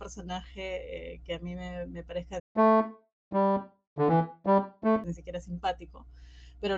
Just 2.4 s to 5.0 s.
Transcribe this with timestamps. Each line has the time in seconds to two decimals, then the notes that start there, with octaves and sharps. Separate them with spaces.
2.57 A3
3.33 G3
3.98 D3
4.08 E3
4.46 G3
4.84 A3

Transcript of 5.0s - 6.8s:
ni siquiera simpático, pero